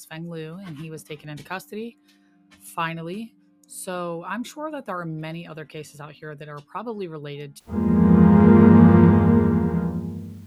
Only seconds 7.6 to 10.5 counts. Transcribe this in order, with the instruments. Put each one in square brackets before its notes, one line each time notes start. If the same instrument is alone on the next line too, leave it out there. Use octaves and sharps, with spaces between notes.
[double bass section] E2 G2 F3 G#3 A#3